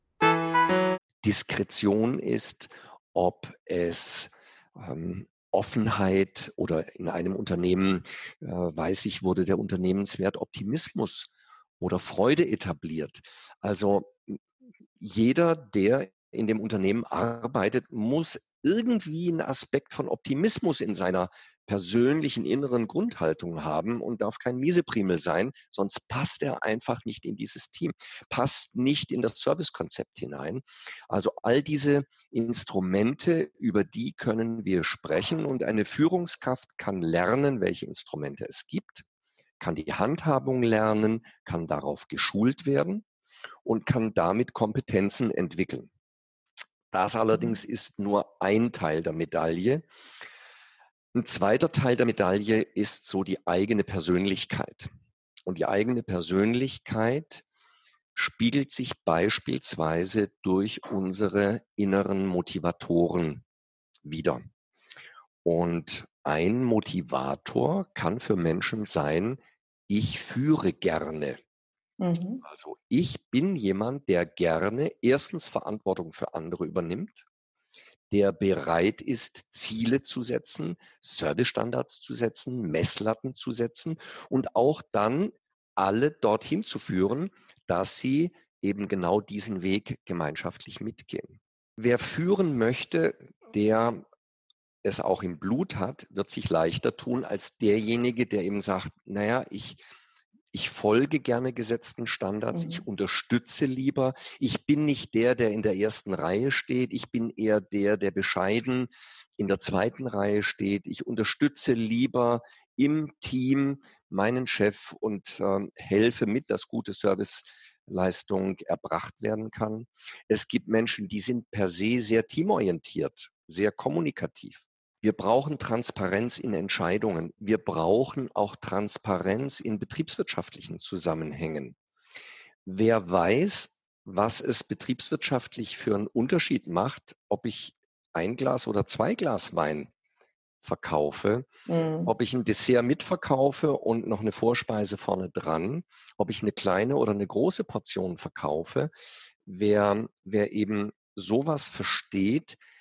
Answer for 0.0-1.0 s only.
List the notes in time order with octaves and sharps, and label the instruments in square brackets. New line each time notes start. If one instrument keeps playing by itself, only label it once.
[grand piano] E3 [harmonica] A4
[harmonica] B4
[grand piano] F#3